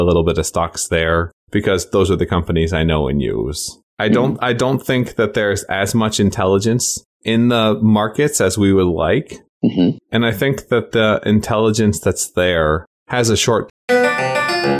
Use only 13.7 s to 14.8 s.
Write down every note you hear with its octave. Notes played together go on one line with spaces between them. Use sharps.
B3
D4
C3
D4
F4
C#2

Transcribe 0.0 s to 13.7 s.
little bit of stocks there because those are the companies I know and use. I don't I don't think that there's as much intelligence in the markets as we would like. hmm And I think that the intelligence that's there has a short